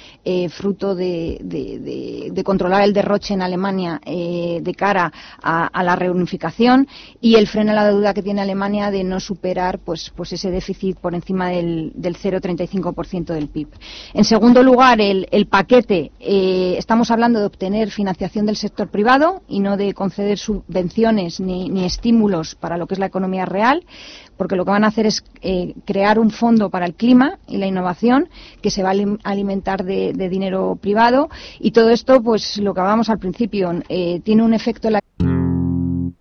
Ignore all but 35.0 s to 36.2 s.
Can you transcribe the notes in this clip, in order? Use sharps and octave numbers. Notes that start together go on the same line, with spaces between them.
F2 C3